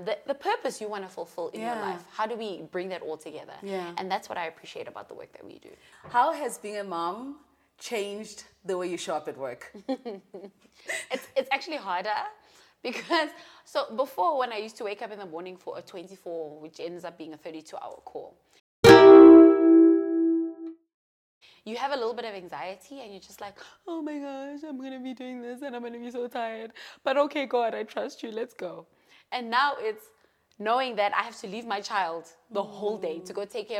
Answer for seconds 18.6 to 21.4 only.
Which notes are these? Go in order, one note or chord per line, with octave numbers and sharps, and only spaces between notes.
E4 G4 A#4